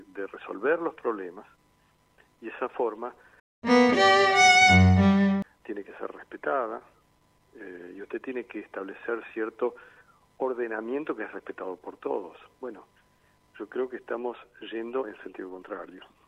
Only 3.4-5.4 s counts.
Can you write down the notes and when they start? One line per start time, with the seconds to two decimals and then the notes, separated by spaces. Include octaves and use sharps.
3.64 A#3 B3
3.96 G4 D5
4.34 F#5
4.68 F#2
5.00 G3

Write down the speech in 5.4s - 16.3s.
tiene que ser respetada, eh, y usted tiene que establecer cierto ordenamiento que es respetado por todos. Bueno, yo creo que estamos yendo en sentido contrario,